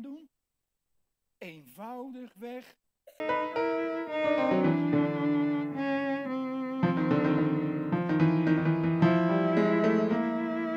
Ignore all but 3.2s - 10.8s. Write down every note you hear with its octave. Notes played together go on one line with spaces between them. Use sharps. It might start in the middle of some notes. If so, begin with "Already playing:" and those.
Already playing: D#4 A4
B4
E4 A#4
D#4
D4
C4
F#3
E3 D4
D3
C#4
C4
F3
D#3
D3
D#3
D#3
F3
D#3
E3
D#3
D#3
E3
E3
F3 E4
G3
G#3
A3
A#3 E4